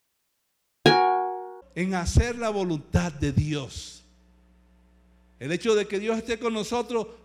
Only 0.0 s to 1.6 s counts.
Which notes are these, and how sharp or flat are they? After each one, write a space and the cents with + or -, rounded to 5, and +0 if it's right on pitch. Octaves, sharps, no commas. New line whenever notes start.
F#4 +0 A#4 +20 G#5 -5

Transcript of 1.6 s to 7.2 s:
en hacer la voluntad de Dios. El hecho de que Dios esté con nosotros